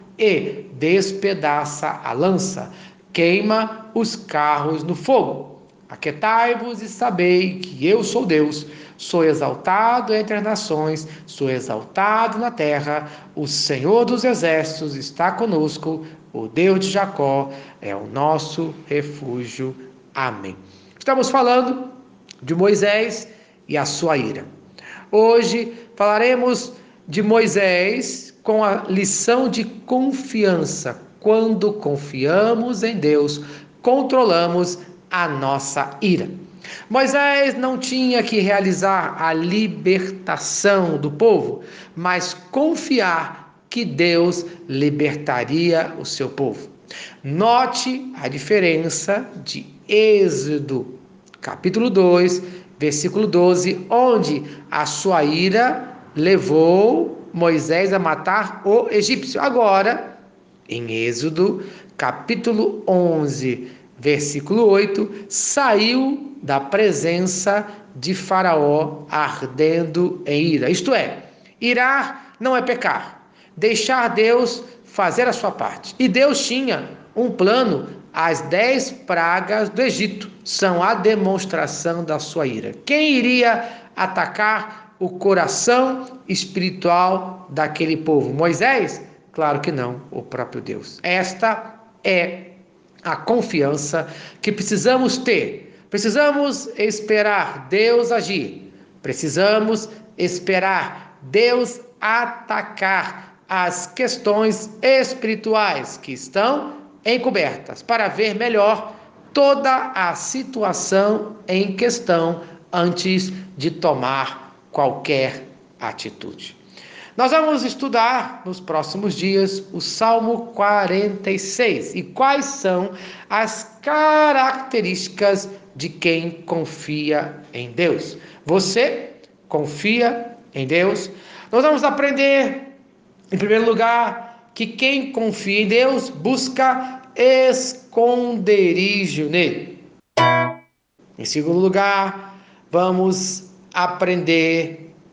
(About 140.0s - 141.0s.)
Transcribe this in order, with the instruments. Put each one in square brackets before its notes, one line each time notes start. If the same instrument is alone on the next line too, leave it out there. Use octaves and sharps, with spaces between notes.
[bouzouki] B2 E4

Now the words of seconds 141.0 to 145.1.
Em segundo lugar, vamos aprender